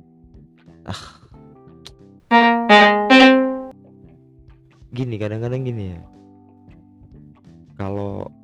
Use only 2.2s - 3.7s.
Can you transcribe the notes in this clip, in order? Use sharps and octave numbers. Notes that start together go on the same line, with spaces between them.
A#3
G#3
C4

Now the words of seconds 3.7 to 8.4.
Gini kadang-kadang gini ya. Kalau